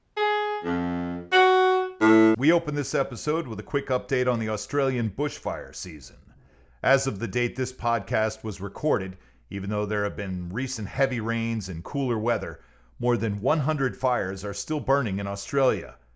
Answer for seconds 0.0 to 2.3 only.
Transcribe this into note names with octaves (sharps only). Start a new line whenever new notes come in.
G#4
F2
F#4
A2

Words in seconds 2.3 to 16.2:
We open this episode with a quick update on the Australian bushfire season. As of the date this podcast was recorded, even though there have been recent heavy rains and cooler weather, more than 100 fires are still burning in Australia,